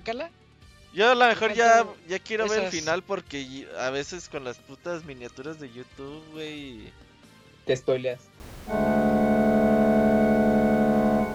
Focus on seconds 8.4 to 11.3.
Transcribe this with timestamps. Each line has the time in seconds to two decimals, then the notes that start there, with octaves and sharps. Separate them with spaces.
8.68 D2 G#3 A3 F#5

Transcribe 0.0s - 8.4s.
¿Akala? Yo a lo mejor ya, ya quiero ver el esas- final porque a veces con las putas miniaturas de YouTube, güey. Te spoileas.